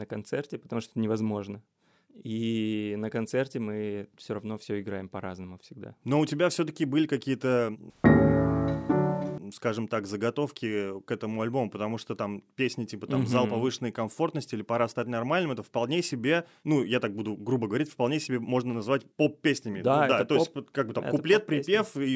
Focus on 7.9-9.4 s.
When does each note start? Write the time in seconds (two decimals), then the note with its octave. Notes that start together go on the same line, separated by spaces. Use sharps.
8.04 D#2 A2 A3 C#4 A#6
8.89 D3 F#3 D4